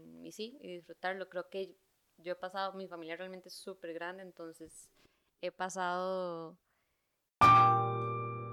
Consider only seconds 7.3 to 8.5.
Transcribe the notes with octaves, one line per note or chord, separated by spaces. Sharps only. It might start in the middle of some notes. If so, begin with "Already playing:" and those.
A#2 G3 C#4 G4 D6